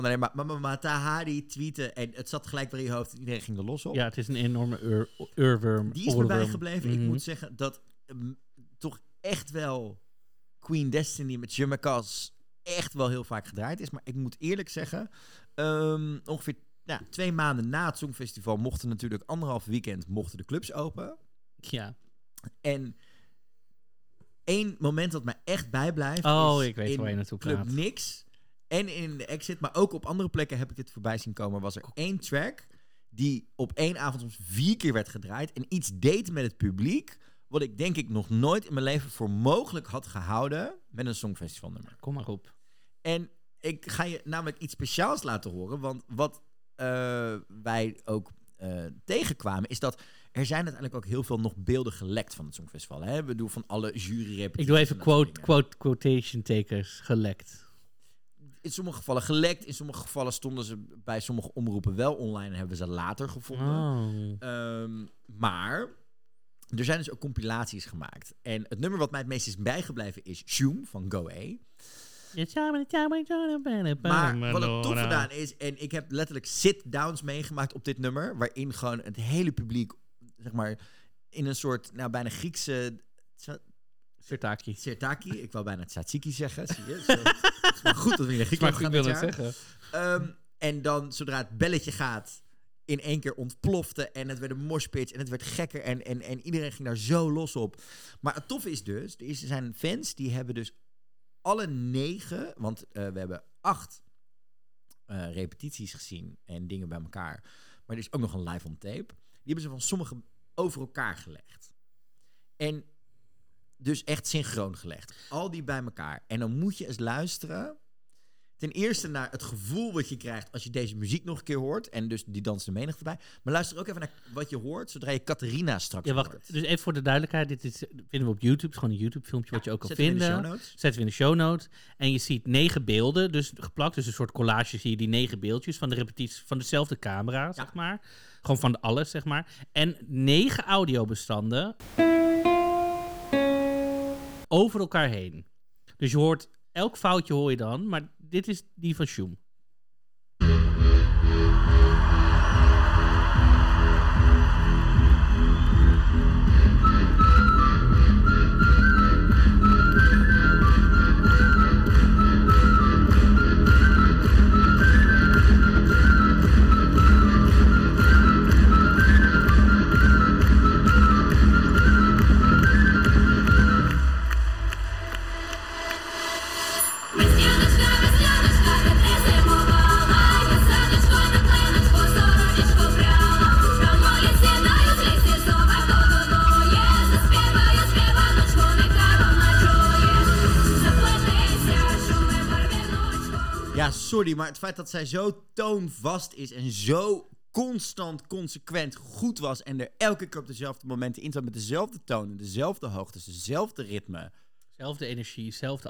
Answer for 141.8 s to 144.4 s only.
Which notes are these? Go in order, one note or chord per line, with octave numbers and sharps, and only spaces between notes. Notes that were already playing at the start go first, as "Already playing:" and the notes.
E4
F4
C#4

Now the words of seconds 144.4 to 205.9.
over elkaar heen. Dus je hoort, elk foutje hoor je dan, maar dit is die van Shoem. Yeah. Sorry, maar het feit dat zij zo toonvast is en zo constant, consequent goed was en er elke keer op dezelfde momenten in zat met dezelfde tonen, dezelfde hoogtes, dezelfde ritme. Zelfde energie, zelfde